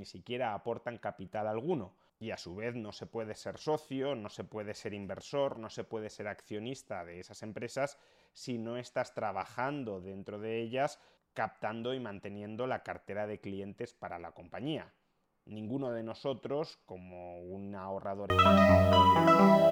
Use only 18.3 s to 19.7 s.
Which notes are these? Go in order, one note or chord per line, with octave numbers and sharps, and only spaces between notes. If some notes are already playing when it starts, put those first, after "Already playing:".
Already playing: F#2 D#5
E5
G3
D#5
F#2
F#2 B5
E3
E5
G3